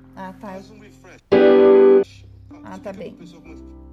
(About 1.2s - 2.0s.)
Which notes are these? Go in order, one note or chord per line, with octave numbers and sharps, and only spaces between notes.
G3 B3 D4 E4 G4 G#4